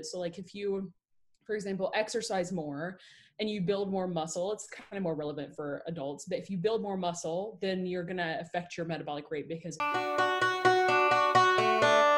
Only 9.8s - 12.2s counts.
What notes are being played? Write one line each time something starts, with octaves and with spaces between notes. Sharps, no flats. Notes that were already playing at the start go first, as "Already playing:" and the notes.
Already playing: D4
F#4
F#4
F#4
F#4
D4
F#4
F#4
A3
D4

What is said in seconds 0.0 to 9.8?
So like if you for example, exercise more and you build more muscle, it's kind of more relevant for adults. But if you build more muscle, then you're going to affect your metabolic rate because